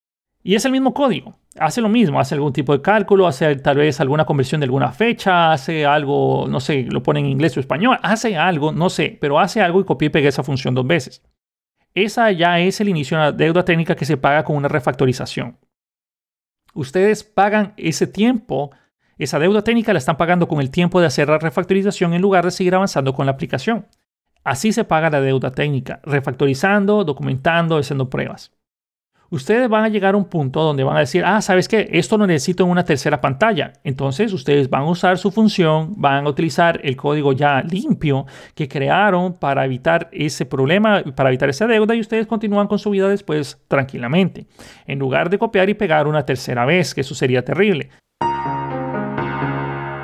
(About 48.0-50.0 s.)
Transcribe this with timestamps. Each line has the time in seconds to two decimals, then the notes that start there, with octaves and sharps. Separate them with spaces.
48.21 C#2 A#5
48.45 C#3
48.70 C4
48.94 G#3
49.18 C#2
49.42 C#3